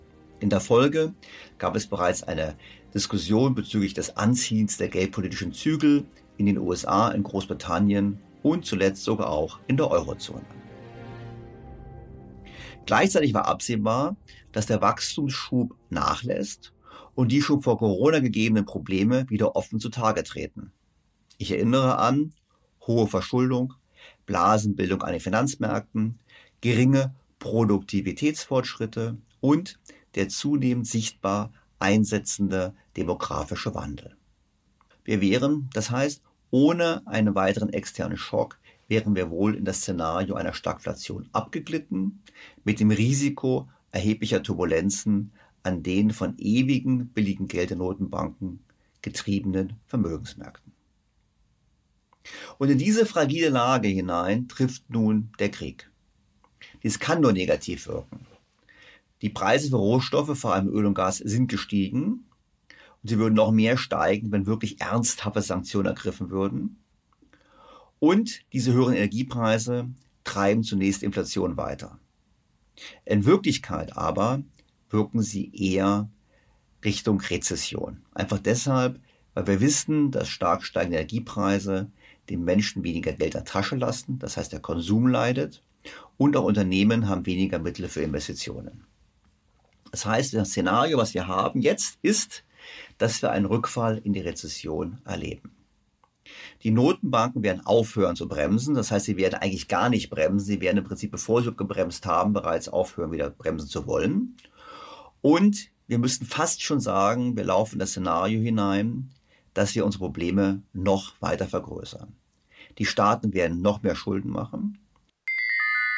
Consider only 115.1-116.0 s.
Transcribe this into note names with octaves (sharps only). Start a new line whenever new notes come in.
C7
B6
A#6
D#6 A6
F#6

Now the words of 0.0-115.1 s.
In der Folge gab es bereits eine Diskussion bezüglich des Anziehens der geldpolitischen Zügel in den USA, in Großbritannien und zuletzt sogar auch in der Eurozone. Gleichzeitig war absehbar, dass der Wachstumsschub nachlässt und die schon vor Corona gegebenen Probleme wieder offen zutage treten. Ich erinnere an hohe Verschuldung, Blasenbildung an den Finanzmärkten, geringe Produktivitätsfortschritte und der zunehmend sichtbar einsetzende demografische Wandel. Wir wären, das heißt, ohne einen weiteren externen Schock wären wir wohl in das Szenario einer Stagflation abgeglitten, mit dem Risiko erheblicher Turbulenzen an den von ewigen billigen Geld der Notenbanken getriebenen Vermögensmärkten. Und in diese fragile Lage hinein trifft nun der Krieg. Dies kann nur negativ wirken. Die Preise für Rohstoffe, vor allem Öl und Gas, sind gestiegen. Und sie würden noch mehr steigen, wenn wirklich ernsthafte Sanktionen ergriffen würden. Und diese höheren Energiepreise treiben zunächst Inflation weiter. In Wirklichkeit aber wirken sie eher Richtung Rezession. Einfach deshalb, weil wir wissen, dass stark steigende Energiepreise den Menschen weniger Geld in der Tasche lassen, das heißt der Konsum leidet und auch Unternehmen haben weniger Mittel für Investitionen. Das heißt, das Szenario, was wir haben jetzt, ist, dass wir einen Rückfall in die Rezession erleben. Die Notenbanken werden aufhören zu bremsen. Das heißt, sie werden eigentlich gar nicht bremsen. Sie werden im Prinzip, bevor sie gebremst haben, bereits aufhören, wieder bremsen zu wollen. Und wir müssten fast schon sagen, wir laufen in das Szenario hinein, dass wir unsere Probleme noch weiter vergrößern. Die Staaten werden noch mehr Schulden machen.